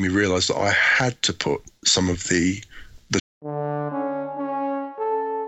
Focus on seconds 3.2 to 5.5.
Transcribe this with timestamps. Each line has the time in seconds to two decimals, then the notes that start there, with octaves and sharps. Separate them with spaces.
3.43 D3
3.91 C#4
4.38 C#4
4.99 A4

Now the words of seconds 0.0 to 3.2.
me realise that I had to put some of the the